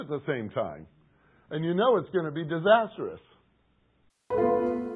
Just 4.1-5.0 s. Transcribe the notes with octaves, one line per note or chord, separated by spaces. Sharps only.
A3 B3 F4 B4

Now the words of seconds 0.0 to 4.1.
at the same time. And you know it's going to be disastrous.